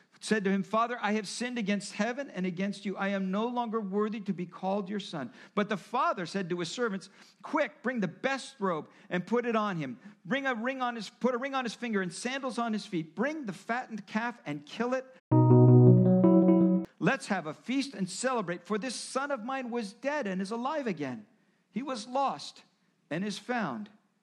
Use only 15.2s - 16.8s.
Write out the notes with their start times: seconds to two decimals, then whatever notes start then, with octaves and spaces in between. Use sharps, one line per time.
15.32 B2 D#4
15.50 B2
15.68 B2
15.87 F#3
16.05 F#3
16.24 F#3 E4
16.42 F#3
16.48 E4
16.61 F#3